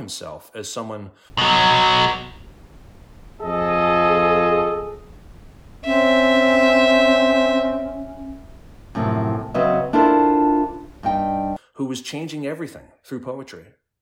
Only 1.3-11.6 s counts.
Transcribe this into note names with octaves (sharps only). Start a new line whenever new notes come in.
B2 F#3
F2 F3 G#4 A4 D#5
C4 C#4 E5
F#2 A2 C3 F3
C#3 F#3 C4 B4 D#5 E5
D4 E4 F4 A4 A#4 C5
G2 D#4 G5